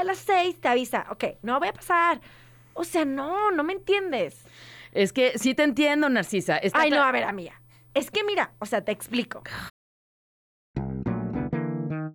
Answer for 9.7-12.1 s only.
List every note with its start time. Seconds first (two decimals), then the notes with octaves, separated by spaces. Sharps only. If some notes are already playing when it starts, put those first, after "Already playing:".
10.76 C2
11.06 A#1 A#2 F#3 A3
11.33 E1 C2 D3 B3
11.53 D3 E3 A#3
11.90 D#3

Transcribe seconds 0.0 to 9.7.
las 6 te avisa, ok, no voy a pasar. O sea, no, no me entiendes. Es que sí te entiendo, Narcisa. Está Ay, no, a ver, amiga. Es que mira, o sea, te explico.